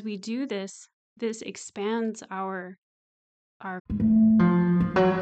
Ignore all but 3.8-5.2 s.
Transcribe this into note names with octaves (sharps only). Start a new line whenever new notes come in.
G#3
A3
F3
F3
F#3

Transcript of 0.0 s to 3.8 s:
we do this, this expands our our